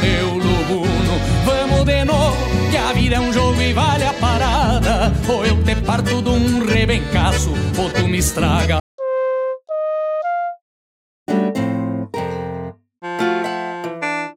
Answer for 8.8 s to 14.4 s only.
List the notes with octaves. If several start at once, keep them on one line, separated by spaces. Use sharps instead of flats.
C5
D#5
F5
G3 A3 C#4 D4 F#4
A2 F3 C4 C5
F2 C3 A#4
F3
A3 F4 F#4
E5 F#5
E3
D4